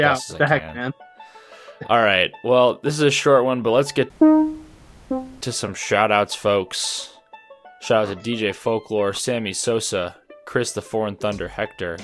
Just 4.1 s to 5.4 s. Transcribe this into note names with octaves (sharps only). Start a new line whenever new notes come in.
D#4
C4